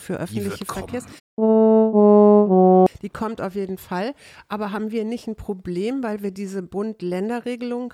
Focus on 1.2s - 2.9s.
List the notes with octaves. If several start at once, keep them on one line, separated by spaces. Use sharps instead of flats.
A3
G#3
F#3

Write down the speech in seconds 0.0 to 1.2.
für öffentliche Verkehrs,